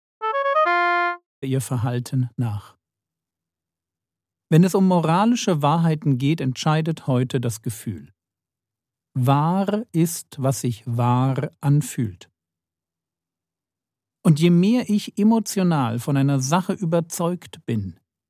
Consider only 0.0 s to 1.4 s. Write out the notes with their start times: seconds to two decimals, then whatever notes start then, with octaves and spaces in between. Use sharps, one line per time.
0.22 A4
0.33 C#5
0.44 C#5
0.55 D#5
0.66 F4